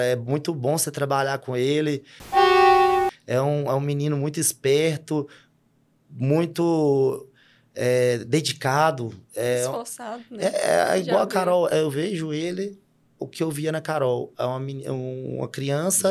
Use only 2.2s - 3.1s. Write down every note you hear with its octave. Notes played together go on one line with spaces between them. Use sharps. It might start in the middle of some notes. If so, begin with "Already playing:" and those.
F#4 G4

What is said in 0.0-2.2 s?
É muito bom você trabalhar com ele.